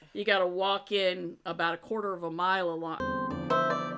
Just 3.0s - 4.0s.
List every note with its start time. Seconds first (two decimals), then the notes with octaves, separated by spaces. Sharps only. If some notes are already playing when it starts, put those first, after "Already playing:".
Already playing: E2 D3 G3 C4 C5
3.29 E2 D3 F3 D5
3.50 C5 E5
3.70 D5